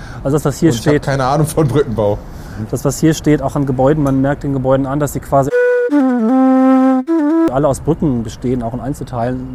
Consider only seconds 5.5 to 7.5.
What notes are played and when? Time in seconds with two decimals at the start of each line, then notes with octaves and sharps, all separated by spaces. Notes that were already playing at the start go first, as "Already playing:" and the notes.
5.51 B4
5.90 D4
6.00 C4
6.10 B3
6.19 A3
6.29 C4
7.08 E4
7.19 D4
7.30 E4